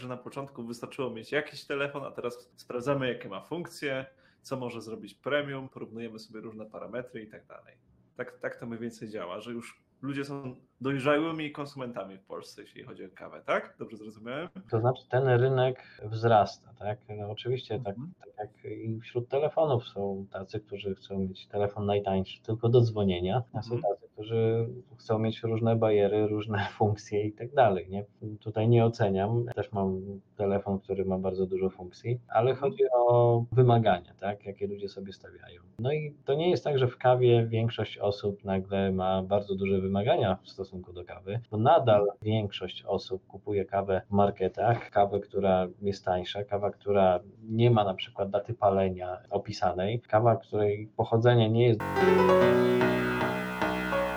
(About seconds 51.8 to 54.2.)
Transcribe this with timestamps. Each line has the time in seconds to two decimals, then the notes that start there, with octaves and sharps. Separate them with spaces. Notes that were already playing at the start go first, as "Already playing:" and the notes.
Already playing: F#1
51.96 F#3 G4
52.07 A4
52.18 B4
52.29 C#5
52.41 B2 D5
52.81 B1
53.21 B1
53.62 B1
53.92 C#5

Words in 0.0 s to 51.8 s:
że na początku wystarczyło mieć jakiś telefon, a teraz sprawdzamy, jakie ma funkcje, co może zrobić premium, porównujemy sobie różne parametry i tak dalej. Tak, tak to mniej więcej działa, że już ludzie są dojrzałymi konsumentami w Polsce, jeśli chodzi o kawę, tak? Dobrze zrozumiałem? To znaczy ten rynek wzrasta, tak? No oczywiście tak, mhm. tak jak i wśród telefonów są tacy, którzy chcą mieć telefon najtańszy tylko do dzwonienia, a są mhm. tacy, którzy chcą mieć różne bariery, różne funkcje i tak dalej, nie? Tutaj nie oceniam, też mam telefon, który ma bardzo dużo funkcji, ale mhm. chodzi o wymagania, tak? Jakie ludzie sobie stawiają. No i to nie jest tak, że w kawie większość osób nagle ma bardzo duże wymagania w stosunku do kawy, bo nadal większość osób kupuje kawę w marketach, kawę, która jest tańsza, kawa, która nie ma na przykład daty palenia opisanej, kawa, której pochodzenie nie jest